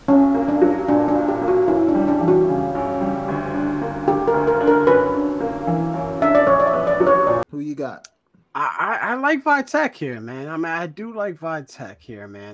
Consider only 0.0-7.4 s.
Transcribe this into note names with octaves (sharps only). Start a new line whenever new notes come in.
B1 C#4
A#3
D4
F#3
A#2 D4
D4
B1
G4
A#3
F#4
F#2 E4
D4
G3
D4
E3
F#4
C#3
F#2
G3
D2
D4
A#3
D3 G4
A#4
D2
A#4
D4
A#4
F#2 B4
D4
A#3
E3
F#2
D4 E5
D5
A#1 C#5
D5
E5
B3
D5
F#3
C#5
A#2 D5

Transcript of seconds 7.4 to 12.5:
Who you got? I, I, I like Vitek here, man. I mean, I do like Vitek here, man.